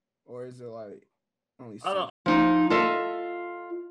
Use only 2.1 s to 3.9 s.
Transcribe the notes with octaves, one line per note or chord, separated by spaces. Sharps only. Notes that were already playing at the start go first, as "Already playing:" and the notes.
F3 D#4
F4 A4 D#5 E5